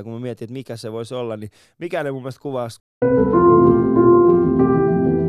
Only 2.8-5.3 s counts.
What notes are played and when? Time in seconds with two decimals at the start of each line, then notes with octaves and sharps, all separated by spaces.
3.02 C3 B4
3.17 G3 B3 A4
3.33 F2 F4
3.49 C3 E3 A3
3.64 B2 G4
3.80 A3 C4
3.95 B2 F4
4.12 B3
4.27 F2 G4
4.44 E3 A3 C4
4.59 C3 G4
4.74 E3 A3
4.90 F2
5.06 E3 B3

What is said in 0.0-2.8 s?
Ja kun mä mietin, että mikä se voisi olla, niin mikään ei mun mielestä kuvasta,